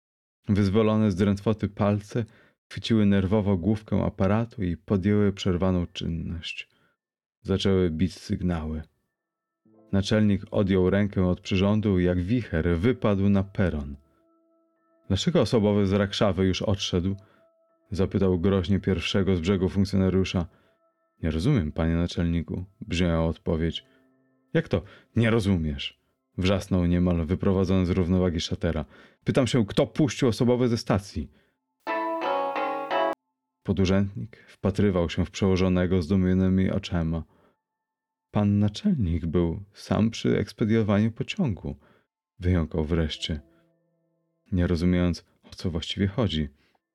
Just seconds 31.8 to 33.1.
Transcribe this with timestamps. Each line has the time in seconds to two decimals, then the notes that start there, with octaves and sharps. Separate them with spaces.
31.87 A3 E4 A4
32.21 B2 F#3 C#4
32.56 D#3 G#3 C#4
32.91 C#3 F#3 C#4 E4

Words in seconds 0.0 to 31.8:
Wyzwolone z drętwoty palce chwyciły nerwowo główkę aparatu i podjęły przerwaną czynność. Zaczęły bić sygnały. Naczelnik odjął rękę od przyrządu i jak wicher wypadł na peron. Dlaczego osobowy z Rakszawy już odszedł? Zapytał groźnie pierwszego z brzegu funkcjonariusza. Nie rozumiem, panie naczelniku, brzmiała odpowiedź. Jak to? Nie rozumiesz? Wrzasnął niemal wyprowadzony z równowagi szatera. Pytam się, kto puścił osobowe ze stacji?